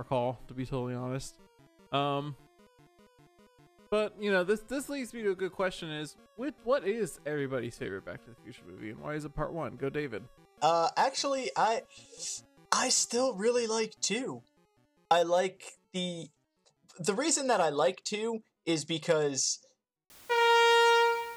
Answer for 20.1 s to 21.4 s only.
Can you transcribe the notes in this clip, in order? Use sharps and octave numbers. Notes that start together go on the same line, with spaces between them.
A#4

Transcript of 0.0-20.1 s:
recall to be totally honest. Um, but you know, this this leads me to a good question: is what what is everybody's favorite Back to the Future movie, and why is it Part One? Go, David. Uh, actually, I I still really like two. I like the the reason that I like two is because